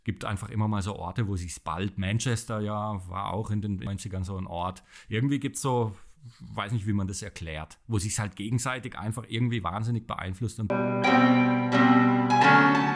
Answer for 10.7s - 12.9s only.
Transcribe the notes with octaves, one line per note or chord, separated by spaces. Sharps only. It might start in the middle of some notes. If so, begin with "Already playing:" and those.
Already playing: B2 G3
B2 G3 C4 G5
B2 G3 C4
G#5
D3 F#3 A3 C#4 A5
A5